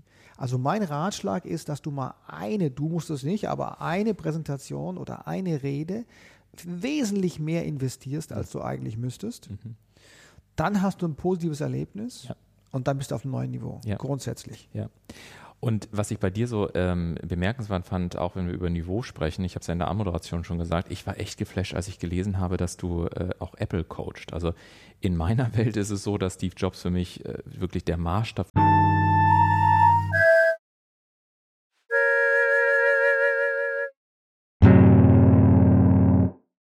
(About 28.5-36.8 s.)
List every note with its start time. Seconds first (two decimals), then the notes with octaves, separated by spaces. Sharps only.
28.56 G2 D#3 A5
29.27 A#5
30.13 E5 G6 G#6
31.91 A#4 C#5 F6 G#6
34.62 F#2 A2 C3 F#3